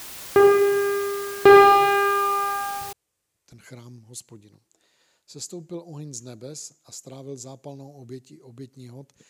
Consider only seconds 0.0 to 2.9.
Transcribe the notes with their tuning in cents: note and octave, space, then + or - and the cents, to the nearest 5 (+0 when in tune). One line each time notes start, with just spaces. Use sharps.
G4 +40
G4 +35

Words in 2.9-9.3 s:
ten chrám hospodinu. Sestoupil oheň z nebes a strávil zápalnou obětí obětní hod